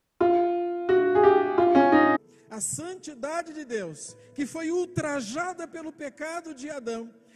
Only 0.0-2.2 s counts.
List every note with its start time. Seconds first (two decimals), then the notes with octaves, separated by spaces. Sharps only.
0.21 F4
0.89 F#4
1.15 G#4
1.23 G4
1.58 F4
1.75 C#4
1.92 D#4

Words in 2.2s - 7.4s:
a santidade de Deus, que foi ultrajada pelo pecado de Adão,